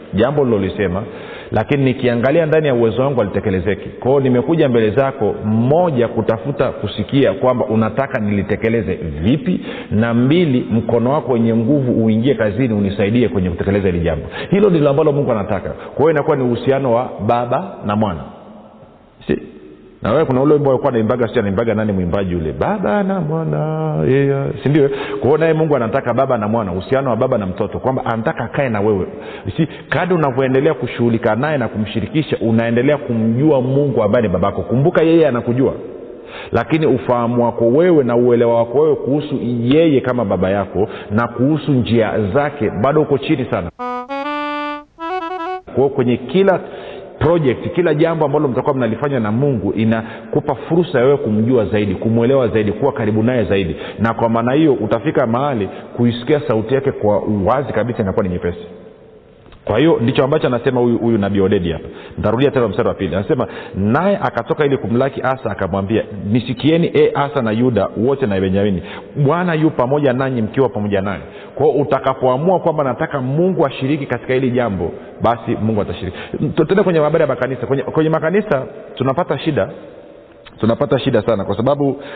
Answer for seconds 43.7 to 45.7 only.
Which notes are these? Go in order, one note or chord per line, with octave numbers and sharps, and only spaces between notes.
B3
C#4
D4
E4
F#4
E4
F#4
E4
F#4